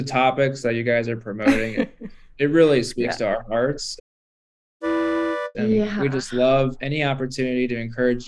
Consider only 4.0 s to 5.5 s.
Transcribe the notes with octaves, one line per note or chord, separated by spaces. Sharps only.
E4 B4 D5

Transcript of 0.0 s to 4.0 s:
topics that you guys are promoting. it, it really speaks to our hearts